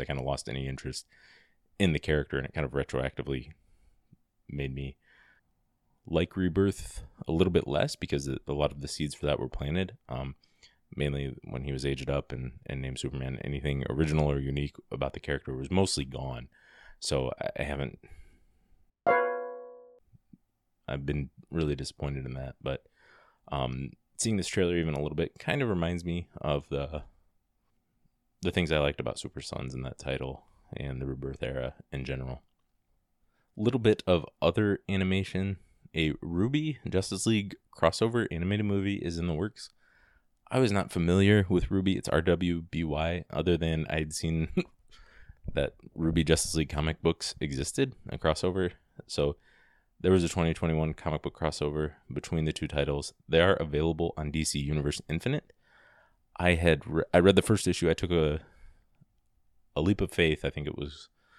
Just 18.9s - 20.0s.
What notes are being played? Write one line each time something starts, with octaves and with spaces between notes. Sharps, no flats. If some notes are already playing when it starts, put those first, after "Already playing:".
B4 C#5 F5